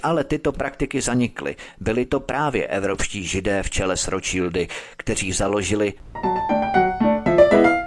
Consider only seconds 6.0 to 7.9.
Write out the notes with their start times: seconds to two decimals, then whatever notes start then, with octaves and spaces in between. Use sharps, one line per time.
6.15 A#5
6.23 F#3 A5
6.36 A5
6.49 A3 D4 G5
6.62 G5
6.74 F#3 F#5
7.00 A3 D4
7.26 F3 E5
7.38 D5
7.51 G#3 B3 E4 E5
7.64 F5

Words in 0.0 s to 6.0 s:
ale tyto praktiky zanikly, byli to právě evropští židé v čele s Rothschildy, kteří založili